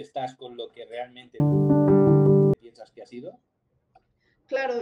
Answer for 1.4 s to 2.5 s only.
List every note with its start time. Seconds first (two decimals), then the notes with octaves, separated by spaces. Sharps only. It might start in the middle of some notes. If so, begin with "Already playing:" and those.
Already playing: D3 D4
1.52 G3
1.69 D4
1.88 G3
2.07 D3
2.26 G3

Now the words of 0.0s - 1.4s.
estás con lo que realmente